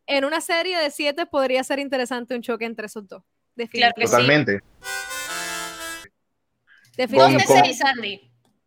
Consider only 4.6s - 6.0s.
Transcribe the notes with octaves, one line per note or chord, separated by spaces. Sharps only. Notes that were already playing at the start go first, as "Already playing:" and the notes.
G4 B4 C5
D4 C5
F3 E4 A4
E4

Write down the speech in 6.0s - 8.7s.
Sí. 2-6, Andy.